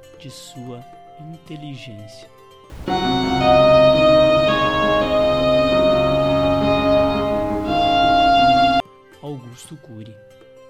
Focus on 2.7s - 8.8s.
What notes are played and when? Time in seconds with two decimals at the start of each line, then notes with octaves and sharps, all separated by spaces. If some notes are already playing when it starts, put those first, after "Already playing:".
2.88 F#3 F#5
3.05 C3
3.23 C#2
3.41 C#2 D#5
3.59 C#2
3.76 C3
3.94 D#3 D#5
4.12 D#4
4.30 D#3
4.47 G#3 C#5
4.65 D#4
4.82 G#3
5.01 C4 D#5
5.19 C#2
5.37 C4
5.54 C#3
5.72 F#3
5.90 C#2
6.07 C#4
6.25 F#2
6.43 C#4
6.61 G#3 D#5
6.79 C#3
6.97 C#4
7.14 G#3
7.32 G#2
7.50 G#3
7.68 D#3 F5
7.86 C#4
8.04 D#3
8.20 C#4
8.39 C3
8.56 C#4